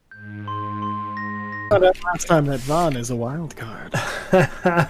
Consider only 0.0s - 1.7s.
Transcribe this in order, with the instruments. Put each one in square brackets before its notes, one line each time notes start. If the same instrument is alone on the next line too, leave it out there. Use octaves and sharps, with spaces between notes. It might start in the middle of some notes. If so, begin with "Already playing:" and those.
[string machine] G#2 [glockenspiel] G6
[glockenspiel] C6
C6
[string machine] G#2 [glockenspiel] A#6
[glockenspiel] A#6